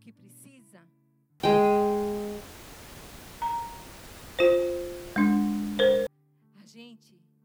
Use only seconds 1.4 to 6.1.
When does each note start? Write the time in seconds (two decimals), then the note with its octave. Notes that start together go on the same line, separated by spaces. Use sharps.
1.43 G#3 G5
3.42 A#5
4.39 F4 C5
5.16 G#3 D4
5.79 A#4 C5